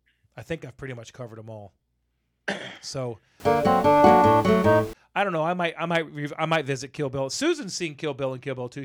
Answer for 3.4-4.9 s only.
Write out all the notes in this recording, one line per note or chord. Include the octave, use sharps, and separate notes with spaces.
D3 A#3
F#3 A#3 C4 F#4
D3 D4
F#3 A#3 F#4
A2
F#3 A3
A2 D#4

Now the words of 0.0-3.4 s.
I think I've pretty much covered them all. So